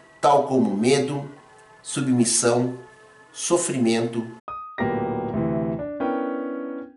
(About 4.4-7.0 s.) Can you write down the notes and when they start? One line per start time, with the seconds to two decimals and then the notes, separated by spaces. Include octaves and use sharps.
4.48 D#6
4.78 D1 A#2 A#3 B3 G4 A#6
5.33 D2 C3 E3
5.79 D4
6.00 B3 C#4 D4 E4 A#4 G5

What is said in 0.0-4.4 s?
tal como medo, submissão, sofrimento,